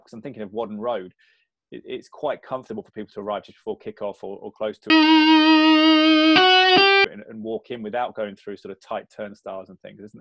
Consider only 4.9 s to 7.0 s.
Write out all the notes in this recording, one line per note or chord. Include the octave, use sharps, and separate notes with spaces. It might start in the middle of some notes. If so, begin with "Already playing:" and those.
Already playing: D#4
F#4
G4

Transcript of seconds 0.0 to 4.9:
Because I'm thinking of Whaddon Road it, it's quite comfortable for people to arrive just before kickoff or, or close to